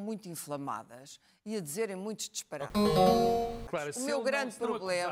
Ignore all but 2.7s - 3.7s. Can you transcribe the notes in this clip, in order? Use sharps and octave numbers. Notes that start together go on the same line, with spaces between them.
G#3
D#3
F#3
A#3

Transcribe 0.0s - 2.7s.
muito inflamadas e a dizerem muitos disparates.